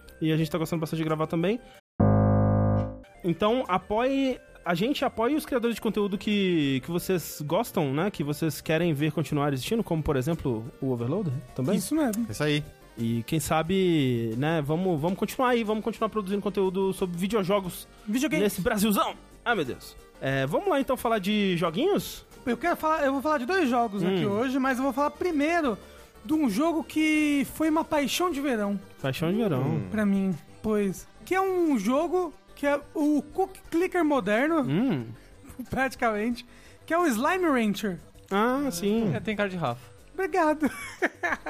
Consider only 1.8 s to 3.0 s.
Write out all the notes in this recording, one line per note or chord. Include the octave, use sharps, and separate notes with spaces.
G#1